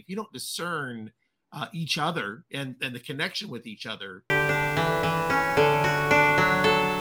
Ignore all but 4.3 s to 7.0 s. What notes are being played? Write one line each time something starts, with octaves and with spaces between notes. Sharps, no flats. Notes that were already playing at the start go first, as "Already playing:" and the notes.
Already playing: D3 G4
D4
E3
E3
C#4
D3
F#4
D4
F#3
A4